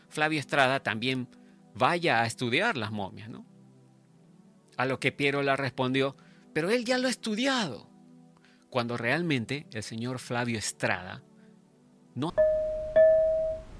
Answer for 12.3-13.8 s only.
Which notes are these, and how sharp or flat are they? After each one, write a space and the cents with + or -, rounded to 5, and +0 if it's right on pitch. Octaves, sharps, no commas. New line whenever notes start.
D#5 +0
D#5 +40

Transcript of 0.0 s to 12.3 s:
Flavio Estrada también vaya a estudiar las momias, ¿no? A lo que Piero le respondió, pero él ya lo ha estudiado. Cuando realmente el señor Flavio Estrada no